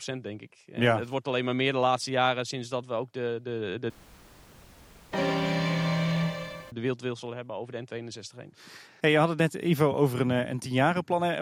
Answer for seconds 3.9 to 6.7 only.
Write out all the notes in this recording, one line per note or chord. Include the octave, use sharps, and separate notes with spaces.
E3 G3 C#4 C5 D5 D#5